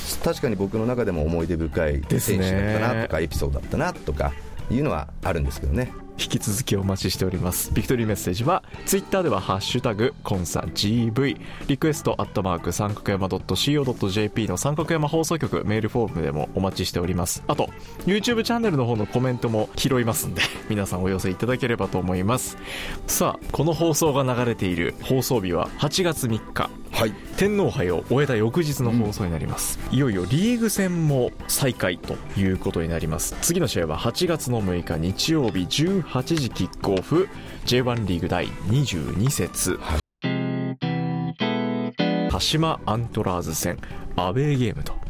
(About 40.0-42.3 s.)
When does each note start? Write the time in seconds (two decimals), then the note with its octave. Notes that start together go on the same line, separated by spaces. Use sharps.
40.24 C3 F3 G#3
40.82 E2 C3 E3 B3
41.40 B2 G#3 B3 E4 A4
41.99 F3 G#3 B3 D4